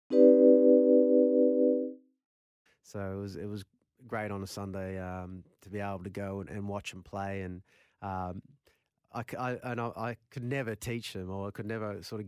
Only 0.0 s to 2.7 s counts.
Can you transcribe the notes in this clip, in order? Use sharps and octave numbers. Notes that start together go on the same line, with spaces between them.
C4 D#4 G4 B4 D5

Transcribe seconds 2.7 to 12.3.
so it was it was great on a Sunday um, to be able to go and, and watch them play. And um, I, I- and I, I could never teach them, or I could never sort of